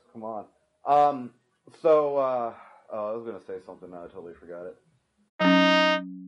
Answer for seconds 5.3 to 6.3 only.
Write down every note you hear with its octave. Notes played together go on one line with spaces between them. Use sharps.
F#3 C#4 D#4